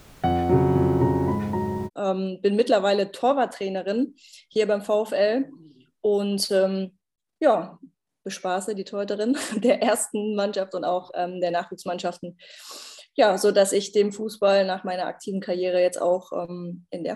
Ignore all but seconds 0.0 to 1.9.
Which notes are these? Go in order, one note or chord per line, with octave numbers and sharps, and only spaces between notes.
F2 F#5
C#3 F#3
F2
C#3 F#3 A#5
G#2 B5
F#3 A#5